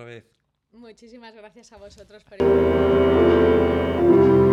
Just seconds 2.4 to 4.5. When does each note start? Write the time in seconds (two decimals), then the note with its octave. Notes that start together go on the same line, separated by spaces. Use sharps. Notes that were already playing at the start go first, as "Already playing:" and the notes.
Already playing: E2 C3 G3 G4 A#4
3.15 F4 A4
3.98 F4
4.09 F2 C3 G3 C4 E4 G4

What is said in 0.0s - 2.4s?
vez. Muchísimas gracias a vosotros por